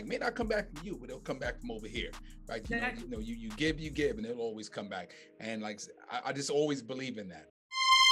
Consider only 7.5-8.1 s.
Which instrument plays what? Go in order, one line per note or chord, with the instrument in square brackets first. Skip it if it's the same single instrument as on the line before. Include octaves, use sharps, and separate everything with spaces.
[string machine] C6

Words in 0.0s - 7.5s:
It may not come back from you, but it'll come back from over here, right? You, exactly. know, you know, you, you give, you give, and it'll always come back. And like I, I just always believe in that.